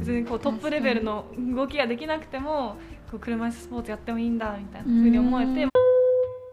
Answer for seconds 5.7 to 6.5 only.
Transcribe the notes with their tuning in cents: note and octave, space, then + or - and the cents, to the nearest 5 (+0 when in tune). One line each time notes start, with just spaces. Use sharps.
B4 +40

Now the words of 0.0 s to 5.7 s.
別にこうトップレベルの動きができなくてもこう車椅子スポーツやってもいいんだみたいなふうに思えてうん。